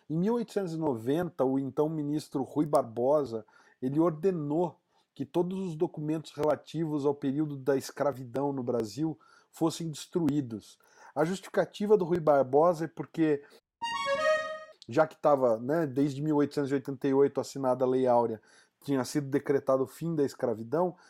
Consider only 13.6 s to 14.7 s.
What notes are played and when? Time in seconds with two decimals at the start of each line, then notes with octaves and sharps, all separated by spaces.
13.83 A#5
13.95 C#6
14.07 C#5
14.18 D#5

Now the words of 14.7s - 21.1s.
já que estava, né, desde 1888 assinada a Lei Áurea, tinha sido decretado o fim da escravidão,